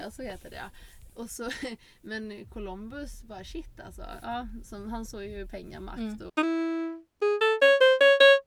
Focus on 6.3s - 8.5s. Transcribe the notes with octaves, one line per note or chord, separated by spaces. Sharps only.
D#4
E4
G#4
A4
C#5
C5
C#5
C#5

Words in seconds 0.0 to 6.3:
ja. så heter det. Och så, men Columbus bara shit alltså. Ja, som, han såg ju pengar, makt Mm.